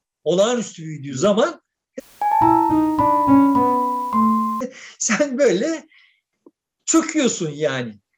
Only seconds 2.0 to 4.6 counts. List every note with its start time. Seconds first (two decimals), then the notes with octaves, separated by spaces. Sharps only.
2.22 G#5
2.31 A5
2.41 E4 A#5
2.70 D#4
2.99 D4 B5
3.27 C#4
3.55 B3 B5
4.13 A3 C6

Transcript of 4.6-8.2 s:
sen böyle çöküyorsun yani.